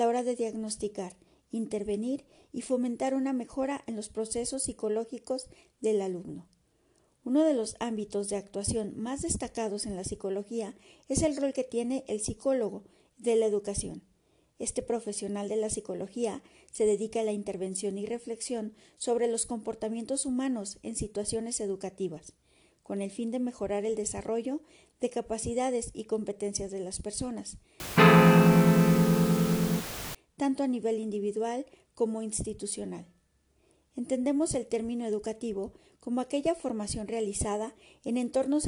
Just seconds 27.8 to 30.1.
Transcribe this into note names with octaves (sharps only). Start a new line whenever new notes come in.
E3 F3 A3 C4 G#4 A4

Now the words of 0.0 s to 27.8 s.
la hora de diagnosticar, intervenir y fomentar una mejora en los procesos psicológicos del alumno. Uno de los ámbitos de actuación más destacados en la psicología es el rol que tiene el psicólogo de la educación. Este profesional de la psicología se dedica a la intervención y reflexión sobre los comportamientos humanos en situaciones educativas, con el fin de mejorar el desarrollo de capacidades y competencias de las personas,